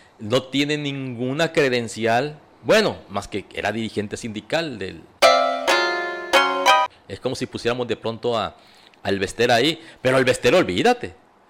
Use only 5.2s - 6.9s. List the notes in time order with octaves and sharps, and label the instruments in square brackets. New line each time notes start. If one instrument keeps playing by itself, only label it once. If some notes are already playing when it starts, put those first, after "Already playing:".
[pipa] C4 D5 E5 F5
F#3 G#3 F4
F#3 C#4 C6
D#5 G5 B5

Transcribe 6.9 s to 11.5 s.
es como si pusiéramos de pronto a, al Bester ahí. Pero al Bester, olvídate.